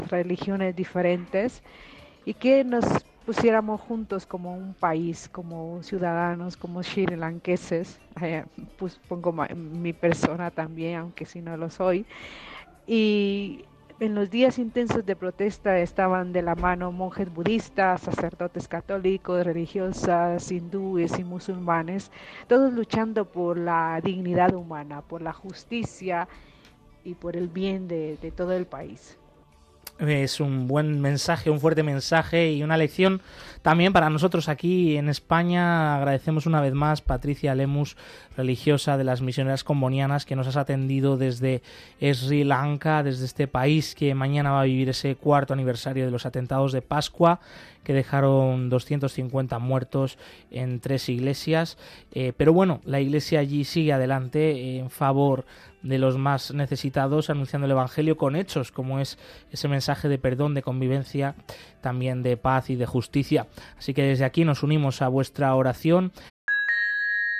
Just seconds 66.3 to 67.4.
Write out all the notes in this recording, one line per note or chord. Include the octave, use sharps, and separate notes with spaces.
G#6
A#6